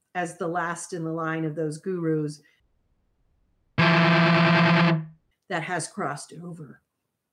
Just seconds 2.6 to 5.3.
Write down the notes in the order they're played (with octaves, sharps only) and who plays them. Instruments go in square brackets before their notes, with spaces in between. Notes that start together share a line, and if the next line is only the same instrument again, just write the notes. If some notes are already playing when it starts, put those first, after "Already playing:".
[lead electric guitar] E3 F3